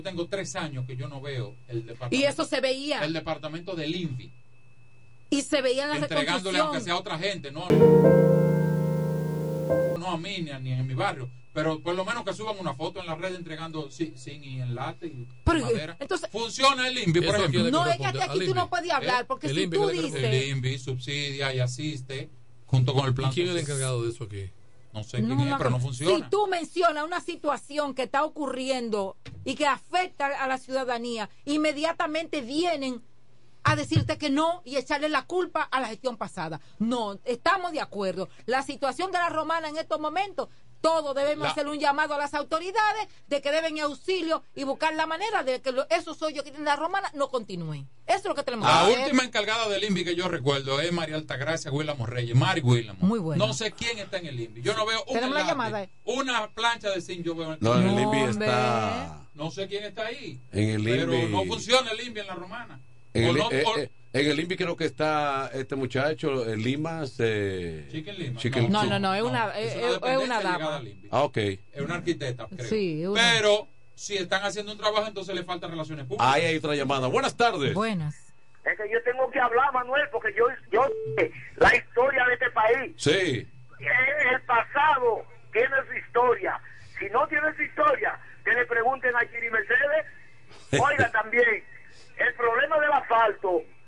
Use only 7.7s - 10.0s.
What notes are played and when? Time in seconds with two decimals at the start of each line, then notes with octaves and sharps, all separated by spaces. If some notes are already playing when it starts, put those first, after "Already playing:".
Already playing: D#2 D#3 F#3 A#3 A4
7.80 A#4
8.04 C5
9.70 C5